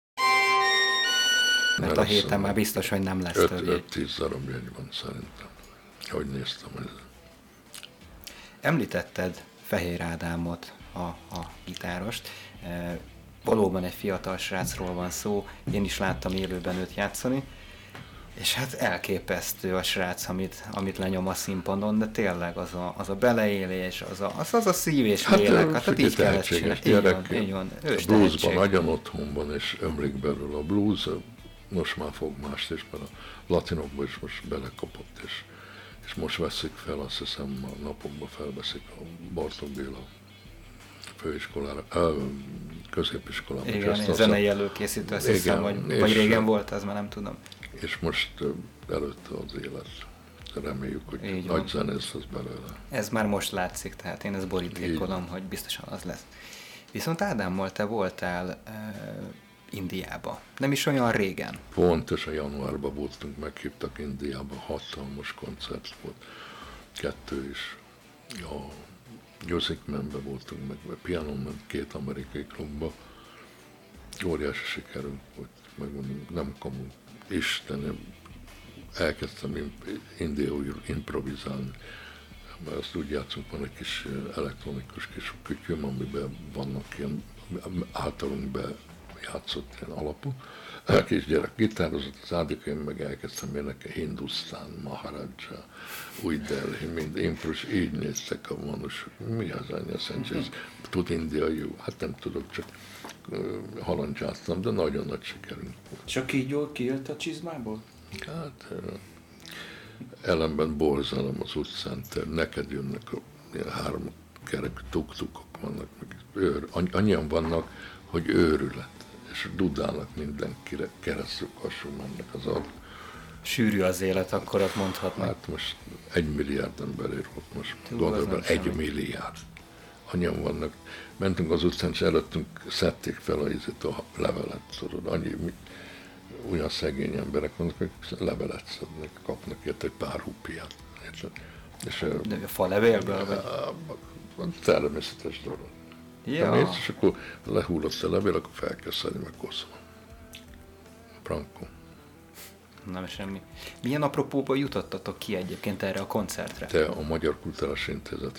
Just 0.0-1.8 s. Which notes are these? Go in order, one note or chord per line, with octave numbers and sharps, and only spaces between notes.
G4 C6
A#6
F#6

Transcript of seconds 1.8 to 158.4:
mert a héten már biztos, hogy nem lesz több jegy. 5-10 darab jegy van szerintem. Hogy néztem ezzel. Említetted Fehér Ádámot, a, a gitárost. E, valóban egy fiatal srácról van szó, én is láttam élőben őt játszani. És hát elképesztő a srác, amit, amit lenyom a színpadon, de tényleg az a, az a beleélés, az a, az, az a szív és hát, lélek, hát, hát így csinálni. Van, így van. a bluesban nagyon otthon van, és ömlik belül a blues, most már fog mást is, mert a latinokban is most belekapott, és, és most veszik fel, azt hiszem a napokban felveszik a Bartók Béla főiskolára, középiskolára. Igen, zenei előkészítő, azt igen, hiszem, vagy, vagy régen volt, ez már nem tudom és most előtte az élet. Reméljük, hogy Így nagy zenész lesz belőle. Ez már most látszik, tehát én ezt borítékolom, hogy biztosan az lesz. Viszont Ádámmal te voltál uh, Indiába. Nem is olyan régen. Pontosan januárban voltunk, meghívtak Indiába, hatalmas koncert volt. Kettő is. A Music Man-be voltunk, meg a Piano Man, két amerikai klubba. Óriási sikerünk volt, megmondom, nem kamu Istenem, elkezdtem indiaiul improvizálni. Mert azt úgy játszunk, van egy kis elektronikus kis kütyöm, amiben vannak ilyen általunk be játszott ilyen alapú. A gyerek gitározott, az ádik, én meg elkezdtem énekelni Hindusztán, Maharaja, új Delhi, mind impros, így néztek a manusok. Mi az anya Szentsész? Tud indiai, hát nem tudok, csak halancsáztam, de nagyon nagy sikerünk volt. Csak így jól kijött a csizmából? Hát ellenben borzalom az utcán, te neked jönnek a három kerek tuktukok vannak, meg őr, annyian vannak, hogy őrület, és dudálnak mindenkire, keresztül kasul mennek az autó. Sűrű az élet, akkor ott mondhatnak. Hát most egy milliárd ember ott most. Gondolom, egy milliárd annyian vannak, mentünk az utcán, és előttünk szedték fel a, izét, a levelet, tudod, annyi, olyan szegény emberek vannak, akik levelet szednek, kapnak érte egy pár hupiát. És, De a fa levélből? Vagy? Természetes dolog. Ja. Nézd, és akkor lehullott a levél, akkor fel kell szedni, meg koszol. Franco. Nem semmi. Milyen apropóba jutottatok ki egyébként erre a koncertre? De a Magyar Kulturális Intézet